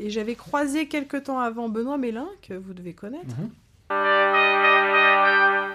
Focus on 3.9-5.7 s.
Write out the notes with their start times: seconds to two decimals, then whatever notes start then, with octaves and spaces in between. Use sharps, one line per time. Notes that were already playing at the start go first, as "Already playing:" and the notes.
Already playing: G3 D4 G4
4.04 D5
4.33 D#5
4.63 D#5
4.94 D#5
5.24 G5